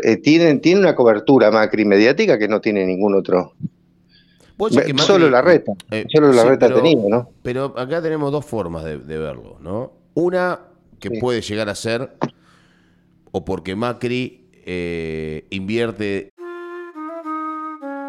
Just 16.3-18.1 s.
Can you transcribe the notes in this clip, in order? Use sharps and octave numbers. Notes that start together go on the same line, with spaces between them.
F4
D#4
E4
D#4
C#4